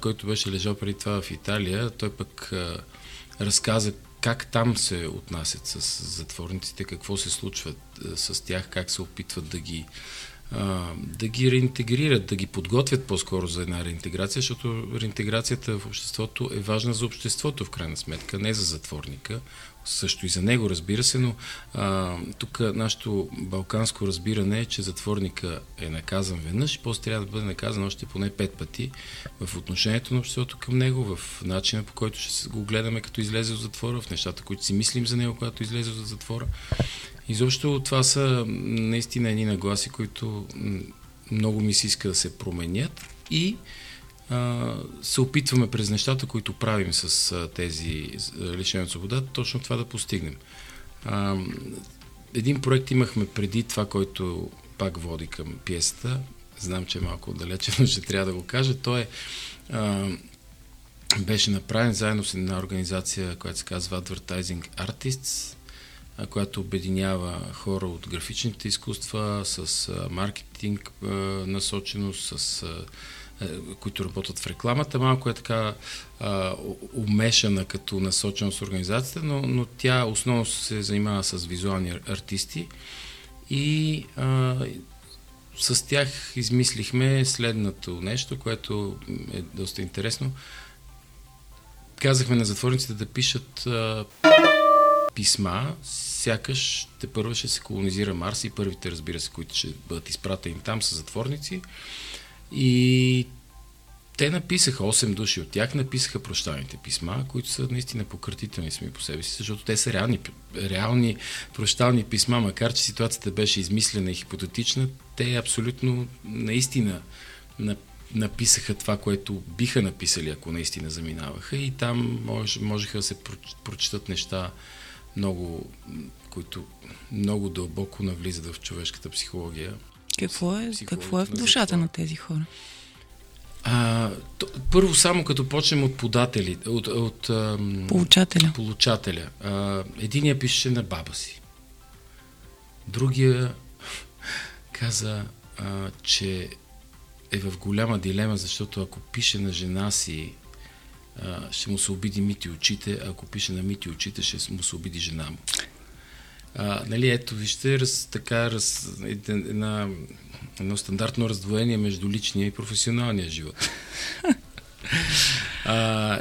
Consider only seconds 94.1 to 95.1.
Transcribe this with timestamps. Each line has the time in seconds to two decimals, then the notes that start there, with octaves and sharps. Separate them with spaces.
94.24 D#4
94.31 D#5
94.37 E4
94.44 D5